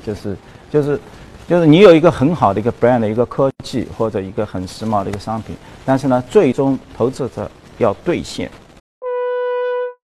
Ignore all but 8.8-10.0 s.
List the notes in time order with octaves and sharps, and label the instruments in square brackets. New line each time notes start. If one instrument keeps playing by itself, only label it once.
[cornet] B4